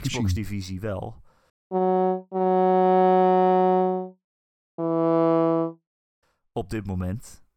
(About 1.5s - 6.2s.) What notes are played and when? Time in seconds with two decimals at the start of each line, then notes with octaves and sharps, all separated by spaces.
1.72 F#3
2.34 F#3
4.80 E3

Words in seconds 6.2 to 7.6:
op dit moment.